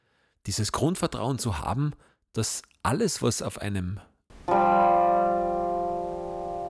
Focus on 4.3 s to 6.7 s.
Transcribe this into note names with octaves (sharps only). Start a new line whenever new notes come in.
F3 G3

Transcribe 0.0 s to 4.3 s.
Dieses Grundvertrauen zu haben, dass alles, was auf einem